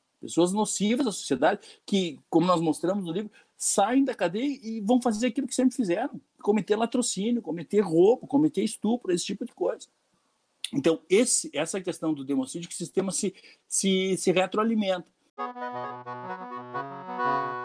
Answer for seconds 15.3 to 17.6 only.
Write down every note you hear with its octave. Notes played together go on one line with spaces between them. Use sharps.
B3 G#4 C#5
B3
B4 D#5
B2 D#5
G#4 C#5
B2
B2 F#4 B4
F#3
F#4 B4
B3
F#4
B2
C#3 F#4 B4
F#3
B3
F#4 B4
C#3
B2